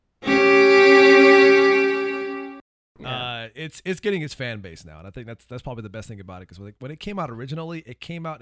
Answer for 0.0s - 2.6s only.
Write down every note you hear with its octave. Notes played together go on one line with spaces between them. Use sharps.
C#4 G4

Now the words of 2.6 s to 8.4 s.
Yeah. uh, it's it's getting its fan base now, and I think that's that's probably the best thing about it because when, it- when it came out originally, it came out